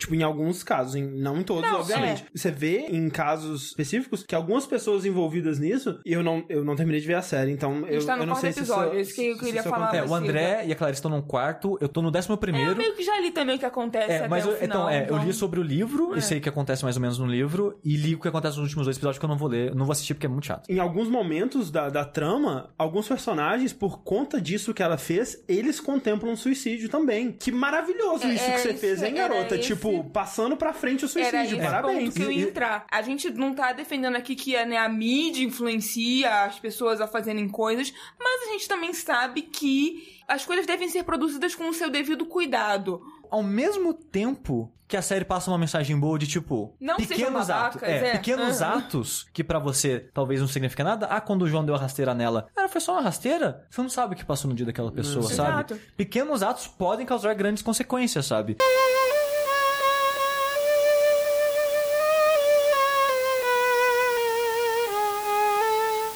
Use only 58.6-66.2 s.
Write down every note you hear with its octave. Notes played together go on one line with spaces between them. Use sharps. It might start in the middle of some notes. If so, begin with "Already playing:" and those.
Already playing: C5
D5
C#5
C#5
C#5
D5
D5
D#5
D5
C#5
C5
B4
A#4
G#4
G#4
A4